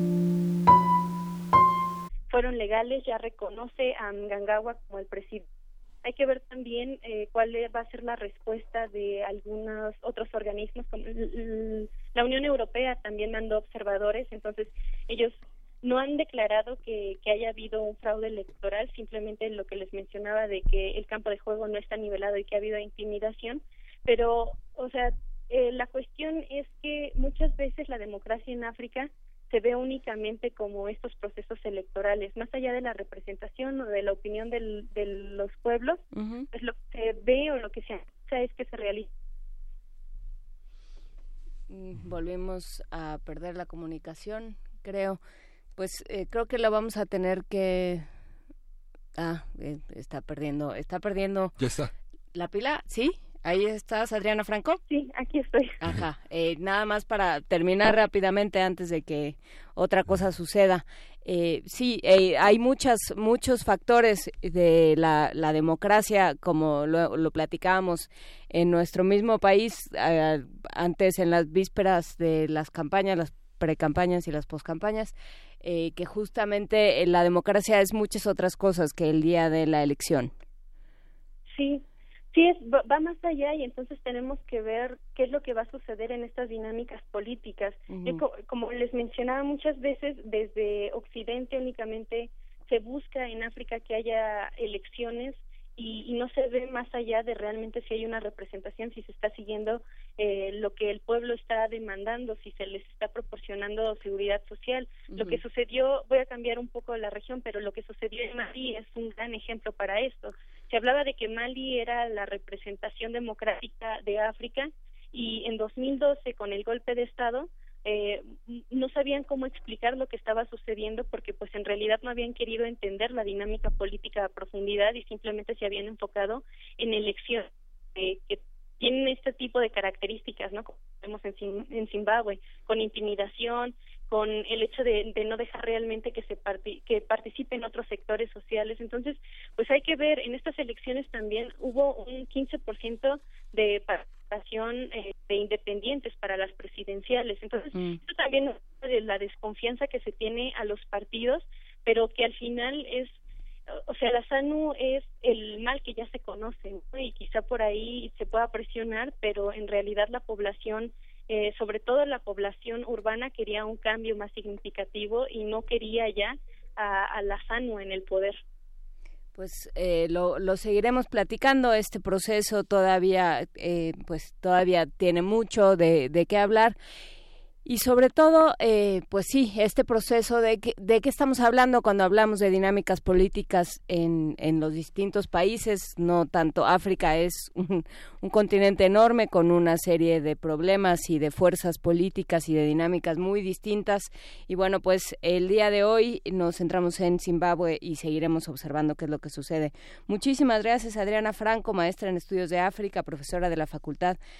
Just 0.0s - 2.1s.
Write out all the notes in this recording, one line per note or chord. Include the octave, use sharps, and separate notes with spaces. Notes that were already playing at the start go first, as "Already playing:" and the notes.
Already playing: F3 D4
B5
C6